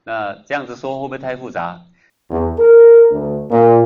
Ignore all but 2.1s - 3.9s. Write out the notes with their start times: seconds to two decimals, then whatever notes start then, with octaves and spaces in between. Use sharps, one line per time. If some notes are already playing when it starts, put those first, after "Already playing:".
2.29 E2
2.58 A#4
3.11 D2
3.50 A#2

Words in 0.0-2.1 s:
那这样子说会不会太复杂？